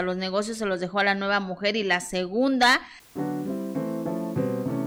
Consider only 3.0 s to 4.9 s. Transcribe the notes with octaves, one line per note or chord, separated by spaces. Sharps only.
D3 F#3 B3 D4 F#4
G3 C4 E4
E3 A3 C4 E4
F3 A3 C#4 E4
B2 G3 C4
C3 E3 A3 C#4